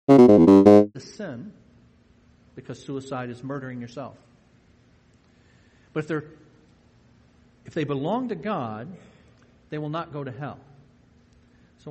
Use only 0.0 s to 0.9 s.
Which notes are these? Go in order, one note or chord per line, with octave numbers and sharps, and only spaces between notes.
C#3
B2
G#2
E2
G2
G#2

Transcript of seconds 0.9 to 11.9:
a sin because suicide is murdering yourself. But if they're, if they belong to God, they will not go to hell. So